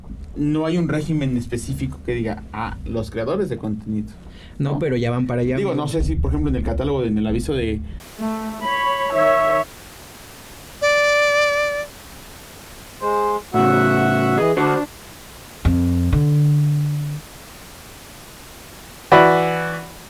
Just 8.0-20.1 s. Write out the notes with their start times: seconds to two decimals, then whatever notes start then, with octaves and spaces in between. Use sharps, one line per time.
8.17 A3
8.64 C#5 B5
9.12 D#3 C#5 E5
10.82 D5
13.02 G#3 C5
13.54 A2 C#3 F#4 E5 F#5
14.38 E3 G#4 D#5
14.57 D3 D4 F#4 C5
15.65 F2
16.13 D3
19.12 E3 F#4 D5 E5 B5 F#6